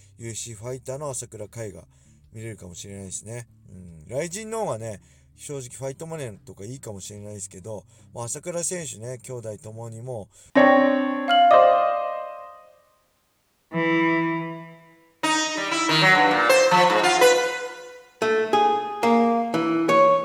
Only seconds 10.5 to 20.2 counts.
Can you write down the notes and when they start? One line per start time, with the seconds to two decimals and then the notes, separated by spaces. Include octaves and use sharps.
10.55 C4 D4 C#5 G5 A#6
11.28 F5 F6 F#7
11.51 C5 D5 D#5 D6 D#6
13.74 E3
15.23 D#4
15.57 G3
15.71 E4
15.89 D#3
16.01 F#3
16.15 G2
16.31 A#2
16.49 C5
16.71 F3
16.90 G#2
17.03 F4
17.21 B4
18.22 A3
18.53 G#4
19.03 A#3
19.54 E3
19.89 C#5